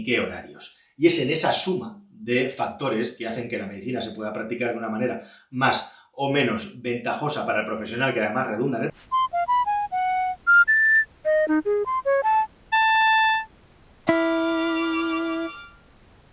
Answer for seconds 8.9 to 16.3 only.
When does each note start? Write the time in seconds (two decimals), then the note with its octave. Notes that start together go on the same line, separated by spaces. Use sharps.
9.12 C6
9.33 F5
9.48 B5
9.66 G#5
9.92 F#5
10.47 F6
10.68 A6
11.25 D#5
11.48 D#4
11.65 G#4
11.86 C6
12.05 C#5
12.23 A5
12.73 A5
14.09 E4 D6 F6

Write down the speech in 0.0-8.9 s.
qué horarios. Y es en esa suma de factores que hacen que la medicina se pueda practicar de una manera más o menos ventajosa para el profesional que además redunda en el